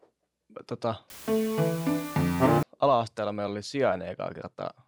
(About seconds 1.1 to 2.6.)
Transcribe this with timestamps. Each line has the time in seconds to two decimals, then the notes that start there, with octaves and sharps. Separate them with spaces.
1.28 A3
1.58 E3
1.86 D4
2.16 F2
2.41 C3
2.44 A#2 D3